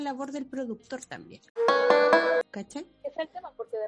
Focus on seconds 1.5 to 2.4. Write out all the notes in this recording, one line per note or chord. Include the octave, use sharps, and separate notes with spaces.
A#4
C#4 B4
D4
E4